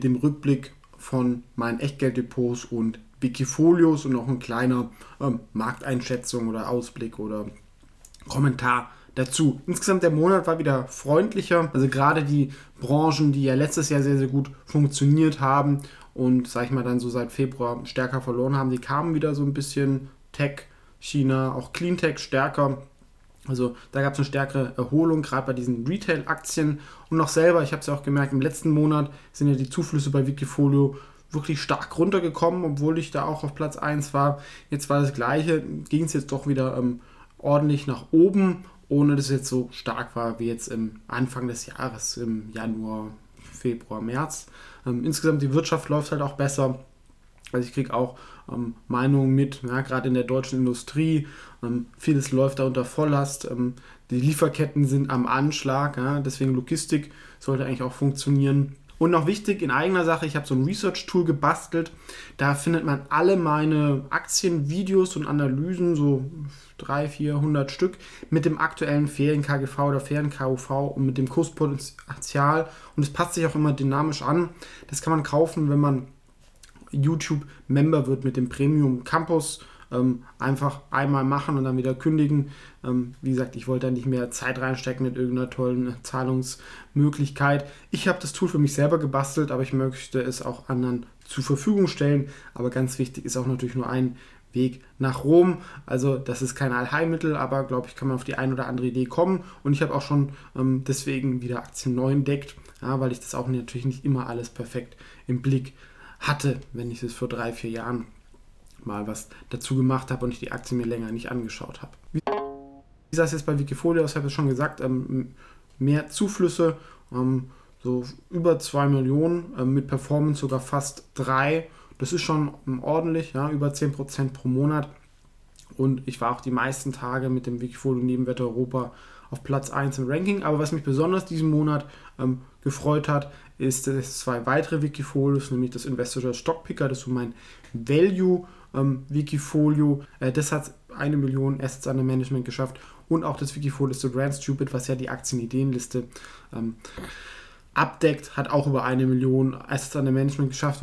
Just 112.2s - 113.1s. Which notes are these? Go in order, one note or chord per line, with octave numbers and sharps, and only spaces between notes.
C#3
G#3
C#3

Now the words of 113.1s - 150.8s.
sah es jetzt bei Wikifolio aus? Ich habe es schon gesagt, ähm, mehr Zuflüsse, ähm, so über 2 Millionen, ähm, mit Performance sogar fast 3. Das ist schon ordentlich, ja, über 10% pro Monat. Und ich war auch die meisten Tage mit dem Wikifolio Nebenwert Europa auf Platz 1 im Ranking. Aber was mich besonders diesen Monat ähm, gefreut hat, ist, dass zwei weitere Wikifolios, nämlich das Investor Stockpicker, das ist so mein Value ähm, Wikifolio, äh, das hat eine Million Assets under Management geschafft und auch das Wikifolio The Brand Stupid, was ja die Aktienideenliste ähm, abdeckt, hat auch über eine Million Assets under Management geschafft,